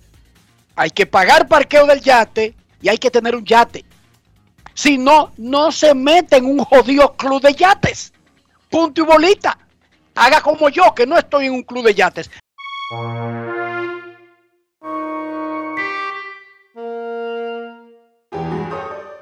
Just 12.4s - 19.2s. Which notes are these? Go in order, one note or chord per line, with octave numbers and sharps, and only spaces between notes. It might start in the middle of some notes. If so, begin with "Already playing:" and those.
C#6
A#2
F4
A#2 D#4 B4 C#6
G4 B6
A#3
E2 E3 G4 G#4
G2 F#4 G#4
G4 A4 C#5 D#6 G6
D5